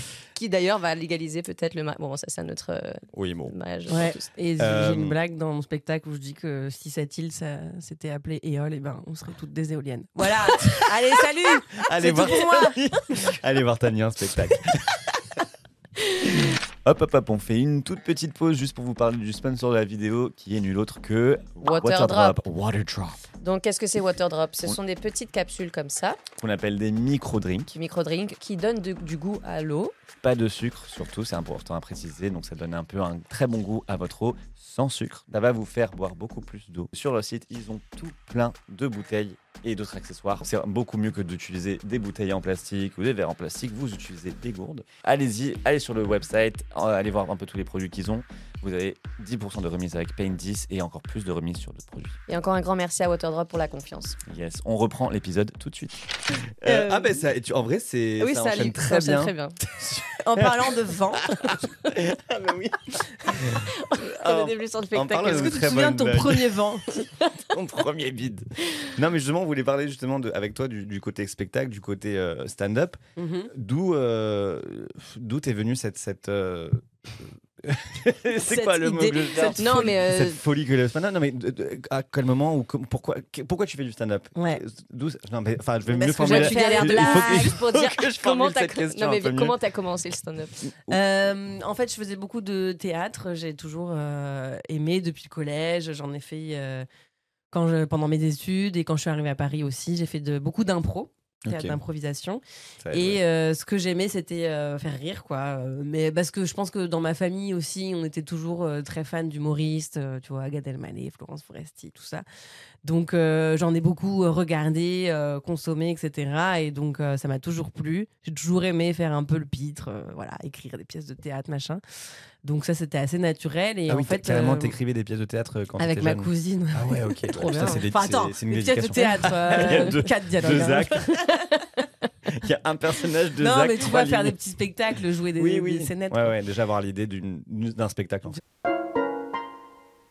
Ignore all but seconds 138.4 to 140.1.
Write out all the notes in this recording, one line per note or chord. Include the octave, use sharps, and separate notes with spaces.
E4 F4 C#5 F5
C#4 A#4 B4 A#5 B5
A#5 C6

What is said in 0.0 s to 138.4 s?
Qui d'ailleurs va légaliser peut-être le mariage. Bon, ça c'est un autre euh, Oui, bon. mariage. Ouais. Et j'ai Euh, j'ai une blague dans mon spectacle où je dis que si cette île s'était appelée Éole, et ben on serait toutes des éoliennes. Voilà. Allez, salut. Allez voir, tout pour moi. Allez voir Tania en spectacle. hop, hop, hop, on fait une toute petite pause juste pour vous parler du sponsor de la vidéo qui est nul autre que Waterdrop. Waterdrop. Donc qu'est-ce que c'est Waterdrop? Ce sont des petites capsules comme ça, Qu'on appelle des micro-drinks. du micro-drink, qui donnent de- du goût à l'eau. Pas de sucre, surtout, c'est important à préciser. Donc ça donne un peu un très bon goût à votre eau sans sucre. Ça va vous faire boire beaucoup plus d'eau. Sur leur site, ils ont tout plein de bouteilles et d'autres accessoires. C'est beaucoup mieux que d'utiliser des bouteilles en plastique ou des verres en plastique. Vous utilisez des gourdes. Allez-y, allez sur le website, euh, allez voir un peu tous les produits qu'ils ont. Vous avez 10% de remise avec Paint 10 et encore plus de remise sur d'autres produits. Et encore un grand merci à Waterdrop pour la confiance. Yes, on reprend l'épisode tout de suite. Euh, ah ben ça, en vrai c'est oui, ça, ça, enchaîne allait- très ça enchaîne bien. très bien. en parlant de vent, Ah, bah oui. On plus sur le spectacle. est-ce que tu te souviens de ton blague. premier vent Ton premier bide. Non, mais justement, on voulait parler justement de, avec toi du, du côté spectacle, du côté euh, stand-up. Mhm. D'où euh, d'où t'es venue cette. cette euh, c'est Cette quoi le mot idée, que je cherche Non, mais euh, Cette folie que le stand-up. Non, mais de- de- à quel moment ou pourquoi, pourquoi tu fais du stand-up? Ouais. D'où Non, mais enfin, je vais Parce mieux formuler. faut que- blagues. pour dire que je comment t'as cette question non, mais comment t'as commencé le stand-up? Euh, en fait, je faisais beaucoup de théâtre. J'ai toujours euh, aimé depuis le collège. J'en ai fait euh, quand je, pendant mes études et quand je suis arrivée à Paris aussi. J'ai fait de, beaucoup d'impro, d'improvisation. Et euh, ce que j'aimais, c'était euh, faire rire, quoi. Euh, Mais parce que je pense que dans ma famille aussi, on était toujours euh, très fans d'humoristes, tu vois, Gad Elmaleh, Florence Foresti, tout ça. Donc euh, j'en ai beaucoup euh, regardé, euh, consommé, etc. Et donc euh, ça m'a toujours plu. J'ai toujours aimé faire un peu le pitre, voilà, écrire des pièces de théâtre, machin. Donc ça, c'était assez naturel. Et ah en oui, fait, carrément, t'écrivais des pièces de théâtre quand avec ma jeune. cousine. Ah ouais, ok. Trop Ça, bien. c'est des- Enfin, attends, une des pièces de théâtre, Il y a deux- quatre dialogues. Deux hein. actes. Il y a un personnage, deux non, mais tu vois, faire des petits spectacles, jouer des, Oui, oui. des scénettes. Ouais, ouais, déjà avoir l'idée d'une- d'un spectacle en fait.